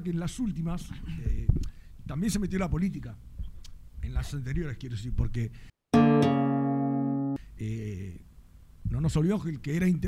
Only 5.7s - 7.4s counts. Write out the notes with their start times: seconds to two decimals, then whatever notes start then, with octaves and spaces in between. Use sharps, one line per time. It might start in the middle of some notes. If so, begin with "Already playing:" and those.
5.94 D3 A#3
6.22 C#3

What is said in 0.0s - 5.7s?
Que en las últimas eh, también se metió la política. En las anteriores, quiero decir, porque